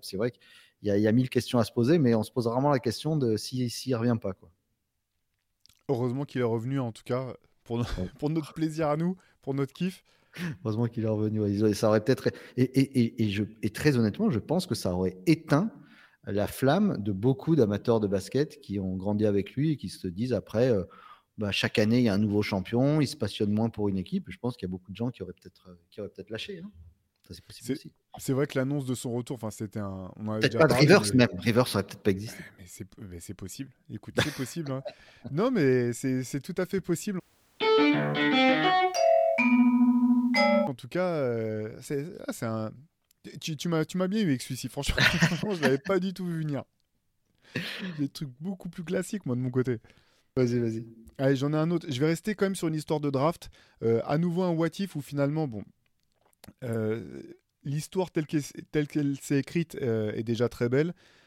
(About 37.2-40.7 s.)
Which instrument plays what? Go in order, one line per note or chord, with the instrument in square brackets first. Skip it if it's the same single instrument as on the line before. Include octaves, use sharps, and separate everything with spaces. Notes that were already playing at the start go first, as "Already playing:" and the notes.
[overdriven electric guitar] A4
D4
D2
D3
C4
D#3
F#4
[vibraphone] C#5 E5 F5
A#3 B3
G#3 A#3 C#5 D5 G#5 E6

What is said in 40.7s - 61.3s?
En tout cas, euh, ah, c'est un. Tu, tu m'as bien eu avec celui-ci. Franchement, franchement, je l'avais pas du tout vu venir. Des trucs beaucoup plus classiques, moi, de mon côté. Vas-y, vas-y. Allez, j'en ai un autre. Je vais rester quand même sur une histoire de draft. Euh, à nouveau, un what if où finalement, bon. Euh, l'histoire telle qu'elle s'est écrite euh, est déjà très belle.